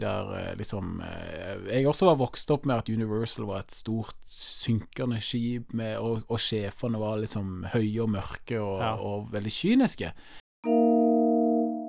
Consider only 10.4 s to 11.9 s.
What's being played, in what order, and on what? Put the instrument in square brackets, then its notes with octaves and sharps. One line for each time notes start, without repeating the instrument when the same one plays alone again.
[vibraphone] A#3 D#4 A#4 E5 F5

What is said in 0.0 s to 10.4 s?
der eh, liksom eh, Jeg også var vokst opp med at Universal var et stort synkende skip, med, og, og sjefene var liksom høye og mørke og, Ja. og veldig kyniske.